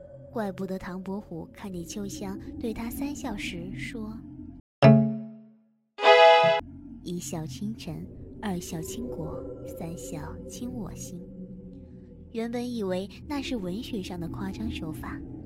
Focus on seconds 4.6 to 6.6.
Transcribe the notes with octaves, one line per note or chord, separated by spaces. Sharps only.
C#3 A3
G#4 B4 E5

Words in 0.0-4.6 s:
怪不得唐伯虎看见秋香对他三笑时说